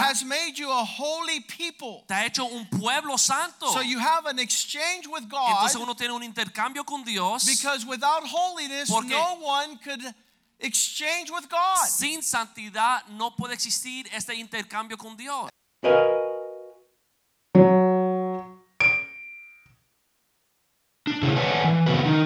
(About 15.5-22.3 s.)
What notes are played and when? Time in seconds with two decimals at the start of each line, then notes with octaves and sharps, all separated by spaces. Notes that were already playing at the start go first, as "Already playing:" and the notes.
15.84 F#4 A#4 B4 D#5 F5 G#5
17.55 F#3
18.80 D7
21.07 D4
21.23 C#3 E4 G#4
21.36 B4 C#5 D5 F#5 G#5 A5
21.64 E3
21.86 C#3 B3 F#4 B4
22.06 D#3 D#4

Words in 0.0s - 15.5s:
has made you a holy people. te ha hecho un pueblo santo. So you have an exchange with God Entonces uno tiene un intercambio con Dios. because without holiness, no one could exchange with God. Sin santidad no puede existir este intercambio con Dios.